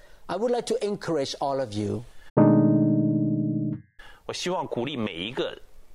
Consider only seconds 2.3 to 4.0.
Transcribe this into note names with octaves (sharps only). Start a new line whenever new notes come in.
B2 D#3 G#3 A3 D4 D#4